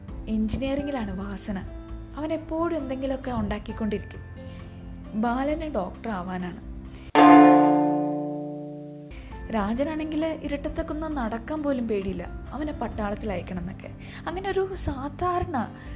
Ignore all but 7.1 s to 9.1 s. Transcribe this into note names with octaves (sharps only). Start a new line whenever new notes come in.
D3 F3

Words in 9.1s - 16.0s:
രാജനാണെങ്കിൽ ഇരട്ടത്തൊക്കൊന്നും നടക്കാൻ പോലും പേടിയില്ല. അവനെ പട്ടാളത്തിൽ അയക്കണം എന്നൊക്കെ അങ്ങനെ ഒരു സാധാരണ